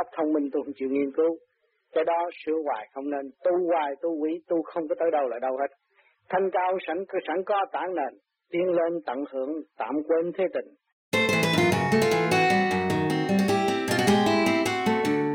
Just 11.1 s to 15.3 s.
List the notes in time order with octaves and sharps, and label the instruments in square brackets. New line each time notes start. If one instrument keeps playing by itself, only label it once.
[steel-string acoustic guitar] A3 C5
E3 C5
B4
F#2 F4
C#3 F#4
A3
F4
E3
C4 F#4
G3
F#2
D#3
C4
G3
F#4
E4 G4
C4
B2 F4
F#4
G#3 G4
E4
C4
C4 F#4
A3
D3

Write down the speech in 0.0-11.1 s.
óc thông minh tôi không chịu nghiên cứu cái đó sửa hoài không nên. Tu hoài tu quý tu không có tới đâu là đâu hết. Thanh cao sẵn sẵn có tản nền tiến lên tận hưởng tạm quên thế tình.